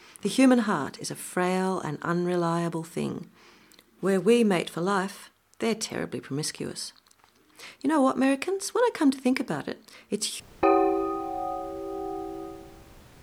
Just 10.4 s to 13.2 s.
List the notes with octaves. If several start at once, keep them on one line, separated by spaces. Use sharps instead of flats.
E4 G4 C#5 F#5 G5 D#6